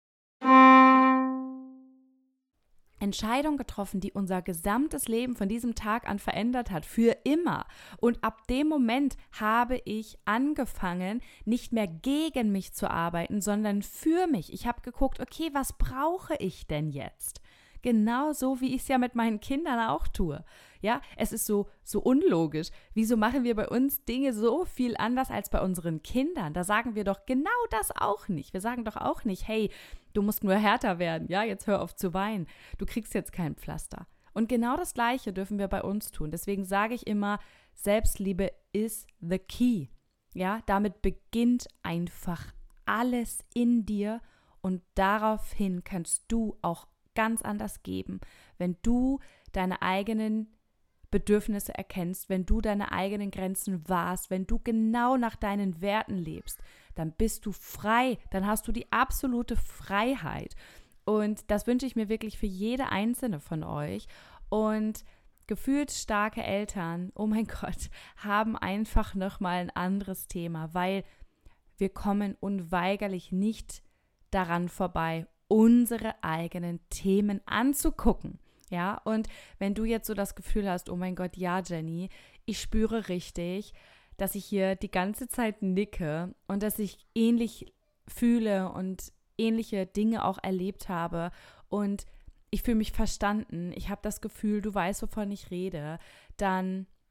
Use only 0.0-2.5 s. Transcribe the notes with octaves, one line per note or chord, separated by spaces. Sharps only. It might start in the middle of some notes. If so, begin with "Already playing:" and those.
C4